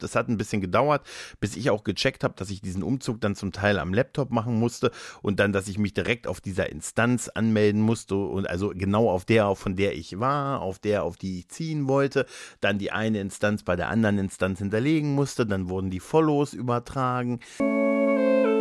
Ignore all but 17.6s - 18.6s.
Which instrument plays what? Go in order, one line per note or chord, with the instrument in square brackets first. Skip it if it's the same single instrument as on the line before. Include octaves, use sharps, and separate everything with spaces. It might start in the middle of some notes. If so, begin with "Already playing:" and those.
Already playing: [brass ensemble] A3 C#4 [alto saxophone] C#5
[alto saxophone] C#5
C5
A4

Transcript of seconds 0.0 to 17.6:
Es hat ein bisschen gedauert, bis ich auch gecheckt habe, dass ich diesen Umzug dann zum Teil am Laptop machen musste und dann, dass ich mich direkt auf dieser Instanz anmelden musste und also genau auf der, von der ich war, auf der, auf die ich ziehen wollte, dann die eine Instanz bei der anderen Instanz hinterlegen musste, dann wurden die Follows übertragen,